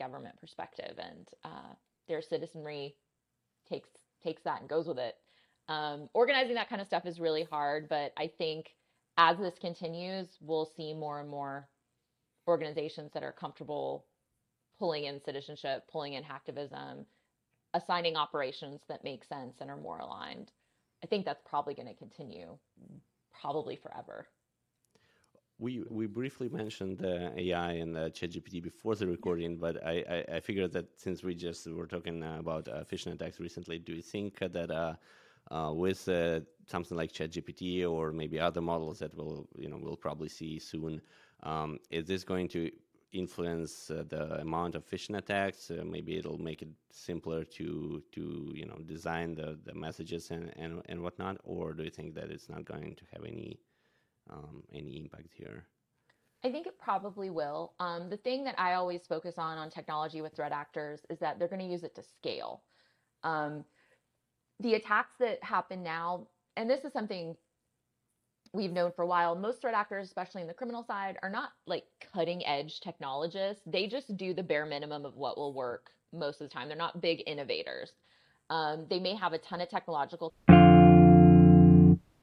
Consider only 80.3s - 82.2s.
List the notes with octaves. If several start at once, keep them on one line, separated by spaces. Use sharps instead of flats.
F2 D3 F4